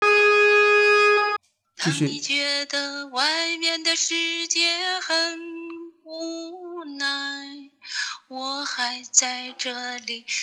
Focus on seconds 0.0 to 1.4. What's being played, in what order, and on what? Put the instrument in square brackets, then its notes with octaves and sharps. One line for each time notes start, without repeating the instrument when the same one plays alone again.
[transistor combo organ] G#4 D#6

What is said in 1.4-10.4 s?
继续。你觉得外面的世界很无奈。我还在这里